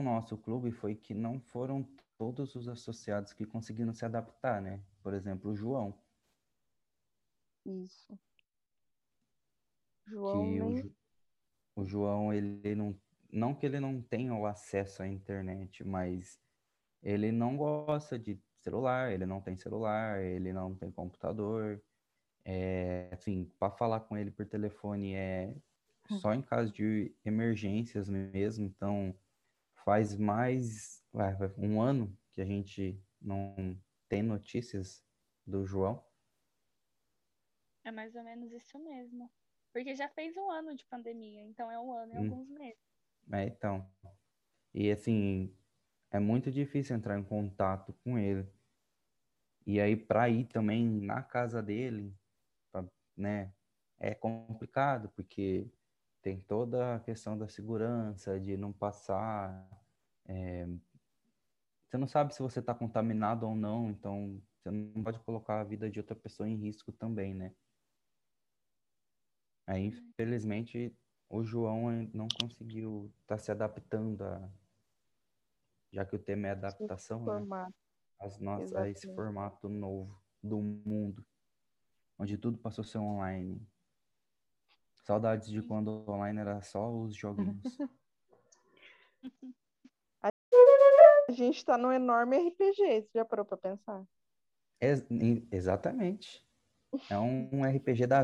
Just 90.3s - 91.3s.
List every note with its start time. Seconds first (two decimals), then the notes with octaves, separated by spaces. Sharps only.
90.53 B4
90.66 C#5
90.79 C#5
90.92 C#5
90.98 E5
91.04 D5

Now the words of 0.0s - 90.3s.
o nosso clube foi que não foram todos os associados que conseguiram se adaptar, né? Por exemplo, o João. Isso. João que nem... o, o João, ele não, não que ele não tenha o acesso à internet, mas ele não gosta de celular, ele não tem celular, ele não tem computador. É, assim, para falar com ele por telefone é só em caso de emergências mesmo. Então, faz mais um ano que a gente não tem notícias do João. É mais ou menos isso mesmo. Porque já fez um ano de pandemia, então é um ano e hum. alguns meses. É, então. E assim, é muito difícil entrar em contato com ele. E aí, para ir também na casa dele, pra, né, é complicado, porque tem toda a questão da segurança, de não passar. É, você não sabe se você está contaminado ou não, então você não pode colocar a vida de outra pessoa em risco também, né? Aí, infelizmente, o João não conseguiu estar tá se adaptando a, já que o tema é adaptação, né? As nossas, a esse formato novo do mundo, onde tudo passou a ser online. Saudades de quando online era só os joguinhos. A